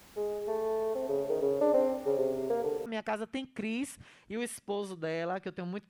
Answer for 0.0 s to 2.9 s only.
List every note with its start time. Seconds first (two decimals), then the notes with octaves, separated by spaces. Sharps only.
0.17 G#3
0.48 A3
0.95 C4
1.09 C#3
1.29 D#3
1.42 C#3
1.61 D4
1.74 C4
2.06 C#3
2.18 C3
2.50 A#3
2.64 D3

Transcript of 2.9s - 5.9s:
minha casa tem Cris e o esposo dela, que eu tenho muito